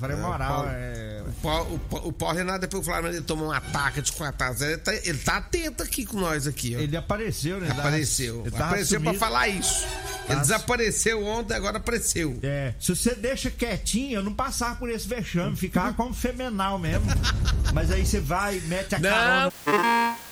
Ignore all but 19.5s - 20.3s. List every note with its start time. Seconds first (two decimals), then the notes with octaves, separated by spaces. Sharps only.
19.67 D3
19.72 G#3
19.78 F3
19.83 A#3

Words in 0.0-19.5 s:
É femoral. É. O Paulo, o Paulo- o Paulo Renato, depois o Flamengo ele tomou um ataque de 4 a 0 ele tá, ele tá atento aqui com nós aqui, ó. Ele apareceu, né? Apareceu. Ele tava apareceu pra falar isso. Ele Tá- desapareceu ontem, agora apareceu. É, se você deixa quietinho, eu não passar por esse vexame, ficava como femenal mesmo. Mas aí você vai, mete a Não, carona.